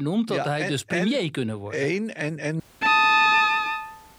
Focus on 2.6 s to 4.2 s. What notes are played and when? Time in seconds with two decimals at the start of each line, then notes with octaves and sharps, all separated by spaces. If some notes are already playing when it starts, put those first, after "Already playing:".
2.82 A5 D#6